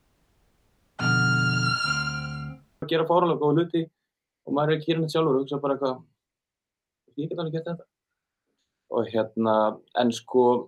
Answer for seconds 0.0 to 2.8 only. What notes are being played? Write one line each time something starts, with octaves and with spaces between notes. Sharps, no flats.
F2 B2 D3 F6
D2 C4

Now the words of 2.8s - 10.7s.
að gera fáranlega góða hluti og maður er ekki hérna sjálfur og hugsa bara eitthvað, ég get alveg gert þetta. Og hérna, en sko,